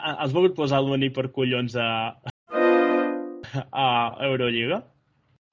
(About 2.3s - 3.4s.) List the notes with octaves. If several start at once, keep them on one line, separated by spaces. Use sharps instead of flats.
B3 D4 F4 C5 D#5